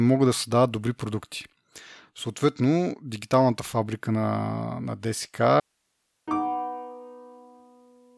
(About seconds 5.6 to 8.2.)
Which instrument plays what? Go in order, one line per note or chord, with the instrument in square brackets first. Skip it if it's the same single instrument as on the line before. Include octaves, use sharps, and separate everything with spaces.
[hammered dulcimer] B3 [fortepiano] D#4 D6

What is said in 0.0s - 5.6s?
могат да създават добри продукти. Съответно, дигиталната фабрика на, на ДСК